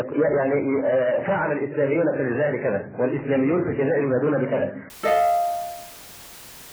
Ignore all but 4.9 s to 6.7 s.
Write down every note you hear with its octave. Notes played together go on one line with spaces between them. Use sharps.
A4 D#5 F5